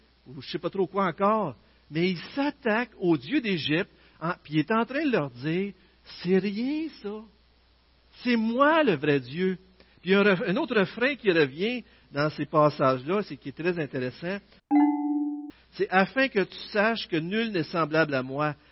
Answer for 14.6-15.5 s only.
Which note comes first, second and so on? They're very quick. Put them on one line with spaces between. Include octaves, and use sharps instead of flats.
D4 F#5 D#4